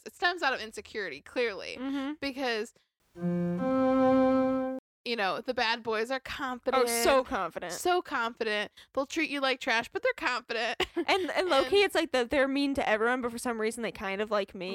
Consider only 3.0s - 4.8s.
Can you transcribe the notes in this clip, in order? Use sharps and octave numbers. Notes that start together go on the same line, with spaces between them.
F3
C4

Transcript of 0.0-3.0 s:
It stems out of insecurity, clearly, Mm-hmm. because